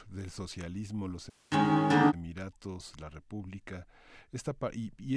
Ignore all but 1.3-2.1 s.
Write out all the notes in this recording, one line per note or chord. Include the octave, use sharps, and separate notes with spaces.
D#3 G#3 C#4
D3 G3 A#3 D#4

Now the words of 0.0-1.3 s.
del socialismo, los